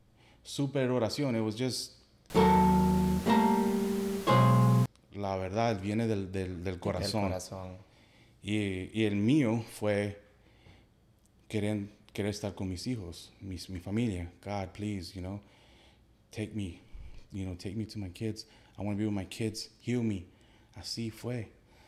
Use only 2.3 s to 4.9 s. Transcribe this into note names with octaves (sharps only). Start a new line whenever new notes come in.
D#2 F#3 A4 A#4
G3 A3 A#3 A5 A#5
B1 F2 G#3 G#4 C5 C#5